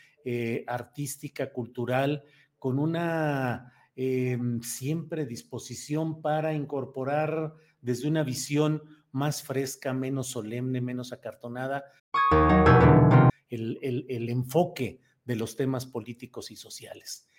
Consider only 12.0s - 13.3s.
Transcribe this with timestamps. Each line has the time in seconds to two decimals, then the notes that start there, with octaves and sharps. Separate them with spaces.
12.14 C#6 D#6 G#6
12.31 D#2
12.49 F#3 D#4
12.66 F1 E2 B2 G#5 E6 G6
12.80 D3 E3 G#3 B3
13.11 C3 D#3 B3 C4 F4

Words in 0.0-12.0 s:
eh, artística, cultural, con una eh, siempre disposición para incorporar desde una visión más fresca, menos solemne, menos acartonada,